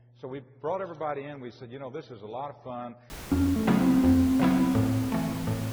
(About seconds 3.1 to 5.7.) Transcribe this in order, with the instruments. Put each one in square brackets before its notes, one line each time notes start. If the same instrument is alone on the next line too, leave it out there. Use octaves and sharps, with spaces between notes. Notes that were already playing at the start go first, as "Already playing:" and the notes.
[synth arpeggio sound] F2 [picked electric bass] C#4
[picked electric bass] A3
[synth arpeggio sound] C#3 F#3 B3 E4
[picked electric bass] C4
[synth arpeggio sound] F2 [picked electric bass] C4
[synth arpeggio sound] C#3 F#3 B3 E4
A2
E3 A3
A2